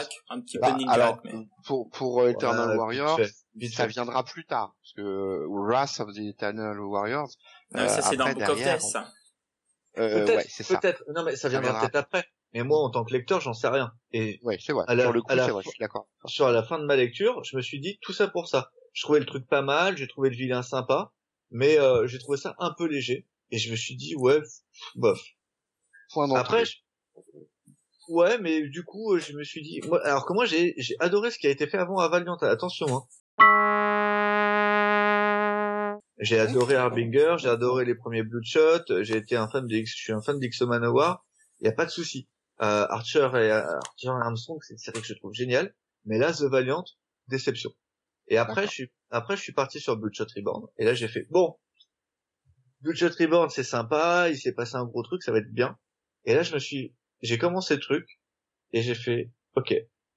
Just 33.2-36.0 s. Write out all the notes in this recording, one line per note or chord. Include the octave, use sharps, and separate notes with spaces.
G#3 C#6 E6 B6